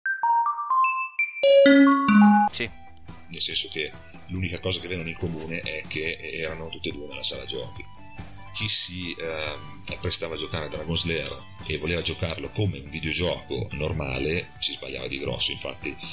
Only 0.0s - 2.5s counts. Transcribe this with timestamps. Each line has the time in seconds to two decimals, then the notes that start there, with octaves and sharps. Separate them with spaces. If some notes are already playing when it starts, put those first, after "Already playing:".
0.06 G6
0.23 A#5
0.46 D6
0.70 C6
0.84 E7
1.19 D7
1.43 C#5
1.66 C#4
1.87 C#6
2.08 G#3
2.21 G#5